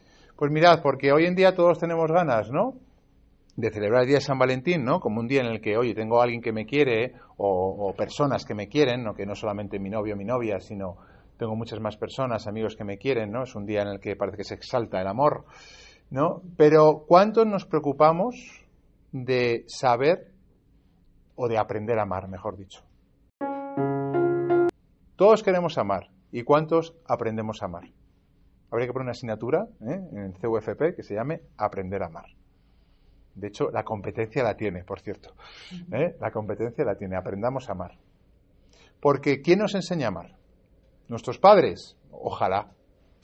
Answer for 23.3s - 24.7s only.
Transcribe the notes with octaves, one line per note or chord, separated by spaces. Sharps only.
C#4
C#3
F4
F4